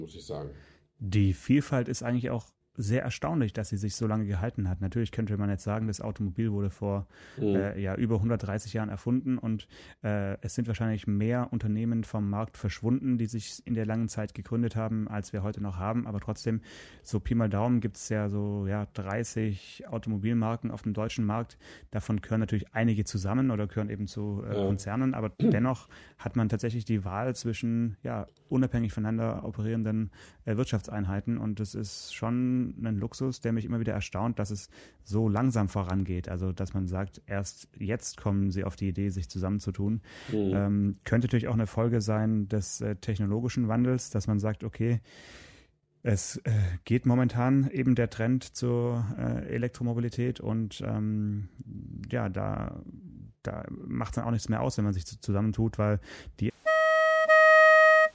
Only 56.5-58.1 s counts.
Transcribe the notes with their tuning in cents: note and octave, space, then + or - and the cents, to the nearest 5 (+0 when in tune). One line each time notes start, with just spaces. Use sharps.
D#5 +35
D#5 +20